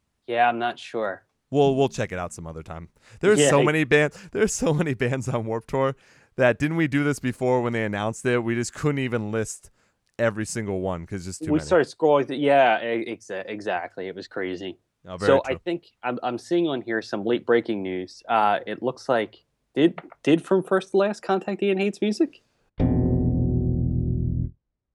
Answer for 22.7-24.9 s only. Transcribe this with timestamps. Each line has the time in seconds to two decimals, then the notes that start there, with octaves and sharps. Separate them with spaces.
22.80 E1 A#1 B2 C4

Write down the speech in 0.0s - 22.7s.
Yeah, I'm not sure. We'll we'll check it out some other time. There's Yeah. so many bands. There's so many bands on Warped Tour that didn't we do this before when they announced it? We just couldn't even list every single one because just too we many. started scrolling. Through, yeah, exa- exactly. It was crazy. Oh, so true. I think I'm, I'm seeing on here some late breaking news. Uh, it looks like did did from first to last contact Ian hates music.